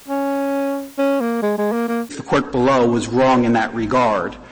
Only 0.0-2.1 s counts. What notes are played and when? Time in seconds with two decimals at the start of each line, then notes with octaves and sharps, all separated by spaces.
0.08 C#4
0.98 C#4
1.21 A#3
1.42 G#3
1.58 G#3
1.72 A#3
1.88 A#3